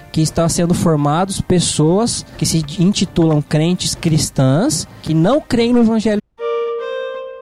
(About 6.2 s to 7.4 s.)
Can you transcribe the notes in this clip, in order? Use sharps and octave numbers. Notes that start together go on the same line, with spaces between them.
A#4 D5
C5